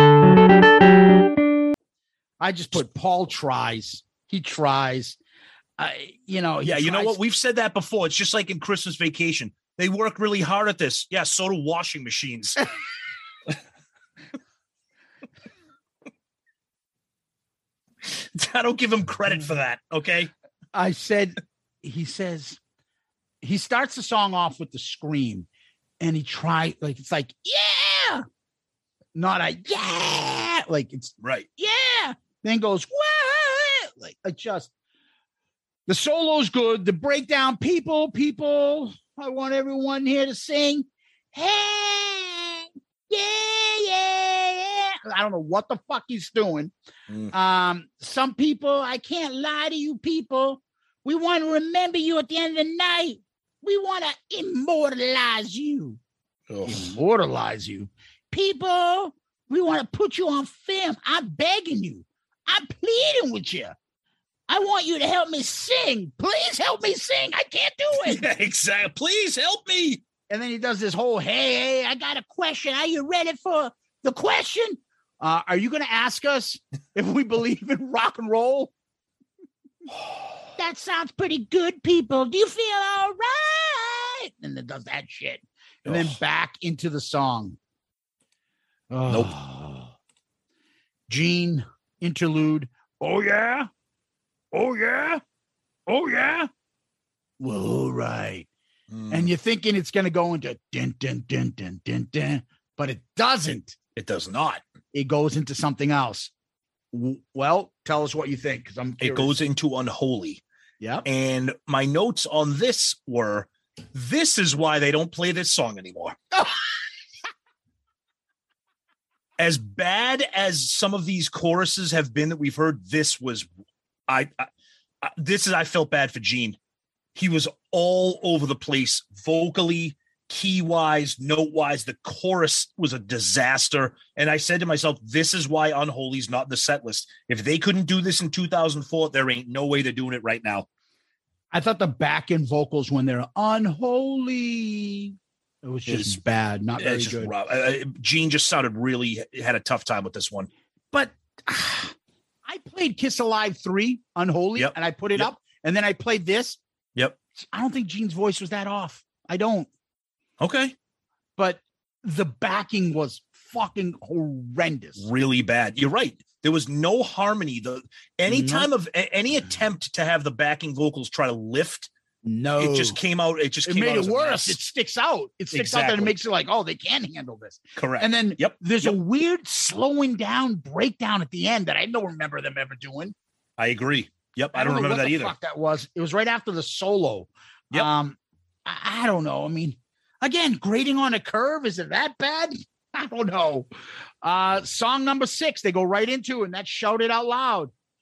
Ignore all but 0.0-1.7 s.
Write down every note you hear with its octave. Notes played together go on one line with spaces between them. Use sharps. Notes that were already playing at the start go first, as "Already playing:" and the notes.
Already playing: D3 A4
F#3
A4
D4 G4
A4
F#3 G4
D4
D4